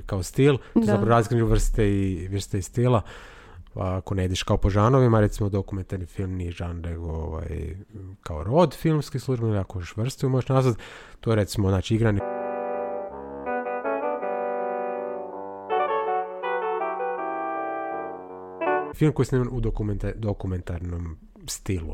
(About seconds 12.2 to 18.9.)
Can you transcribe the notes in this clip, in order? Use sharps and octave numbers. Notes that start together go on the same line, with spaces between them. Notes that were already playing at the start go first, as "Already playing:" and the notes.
Already playing: B2 G3 B3
C#2
C#2
C#2
C#2 G3 B3
G3 B3
C#2 A3 C#4
B3 D4
F#3 G3 B3
F#3
G2
G2
F#3 F#4 A4
D5
A4 C#5
F#3 F#4 A4
F#3 G4 B4
F#4 A4
F#3 E4 G4
G4 B4
F#2 E4 G4
D3
F#2
F#2
E4
D3 D4 F#4